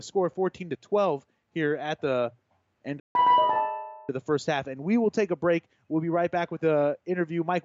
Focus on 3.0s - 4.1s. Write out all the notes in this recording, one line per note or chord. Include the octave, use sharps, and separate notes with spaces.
B5
B5
D#5
A5